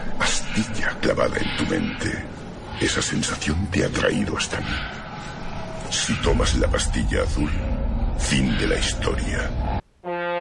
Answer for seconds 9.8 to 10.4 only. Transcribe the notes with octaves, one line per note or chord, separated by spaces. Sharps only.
F3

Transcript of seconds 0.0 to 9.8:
astilla clavada en tu mente. Esa sensación te ha traído hasta mí. Si tomas la pastilla azul, fin de la historia.